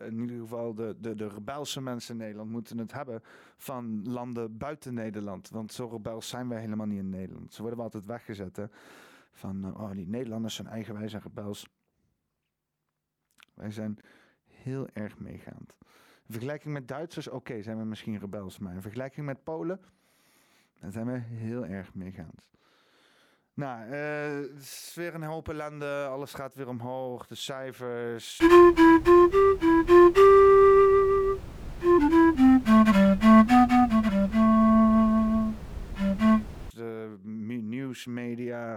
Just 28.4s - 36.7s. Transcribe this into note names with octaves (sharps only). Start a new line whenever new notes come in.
E4
F4
E4
F4
G4
E4
F4
G4
F4
D4
E4
C4
A3
A3
G3
A3
B3
B3
A3
A3
G3
A3
G3
A3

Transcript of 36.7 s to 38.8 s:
de nieuwsmedia